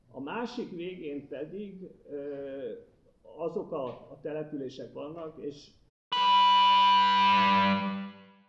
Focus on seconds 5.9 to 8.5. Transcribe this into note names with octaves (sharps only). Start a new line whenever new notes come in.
G3 B4